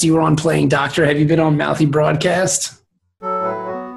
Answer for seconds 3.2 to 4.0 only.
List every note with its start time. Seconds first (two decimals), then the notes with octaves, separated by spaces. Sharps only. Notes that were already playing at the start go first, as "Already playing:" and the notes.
3.22 F#3 A4
3.39 A2 B4
3.55 F#3
3.66 F#4
3.72 B3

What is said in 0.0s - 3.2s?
You were on Playing Doctor. Have you been on Mouthy Broadcast?